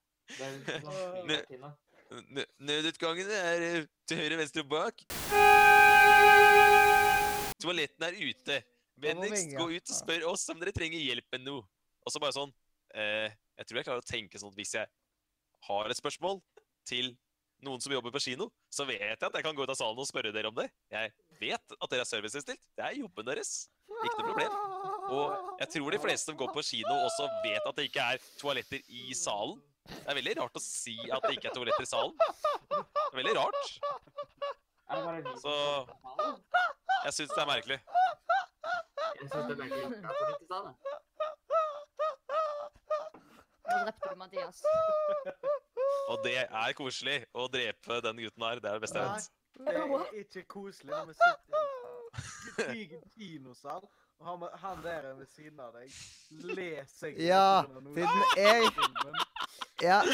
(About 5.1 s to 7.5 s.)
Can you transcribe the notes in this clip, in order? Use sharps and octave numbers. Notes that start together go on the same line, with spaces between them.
G#4 G5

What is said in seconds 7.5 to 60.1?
Toalettene er ute. Vennligst gå ut og spør oss om dere trenger hjelp med noe. Og så bare sånn eh, Jeg tror jeg klarer å tenke sånn at hvis jeg har et spørsmål til noen som jobber på kino, så vet jeg at jeg kan gå ut av salen og spørre dere om det. Jeg vet at dere er serviceinnstilt. Det er jobben deres. Ikke noe problem. Og jeg tror de fleste som går på kino, også vet at det ikke er toaletter i salen. Det er veldig rart å si at det ikke er toaletter i salen. Det er veldig rart. Så jeg syns det er merkelig. Jeg syns det er merkelig. Nå drepte du Mathias. Og det er koselig å drepe den gutten her. Det er det beste jeg vet. Det er ikke koselig når vi sitter i en kinosal, og han, han der ved siden av deg leser Ja, siden jeg Ja,